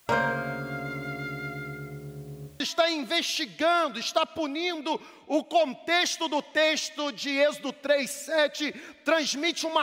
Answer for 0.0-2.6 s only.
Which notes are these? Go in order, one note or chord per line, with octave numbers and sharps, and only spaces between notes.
D2 C#3 A#3 A#4 C5 D5 F5